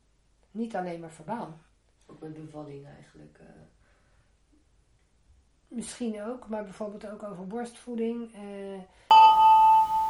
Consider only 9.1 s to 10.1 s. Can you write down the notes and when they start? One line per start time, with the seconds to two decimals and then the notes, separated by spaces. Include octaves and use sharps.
9.11 A5